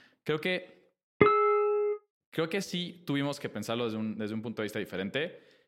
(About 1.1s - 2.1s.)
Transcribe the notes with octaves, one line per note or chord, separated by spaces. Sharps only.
G#4 E6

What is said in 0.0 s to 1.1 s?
Creo que,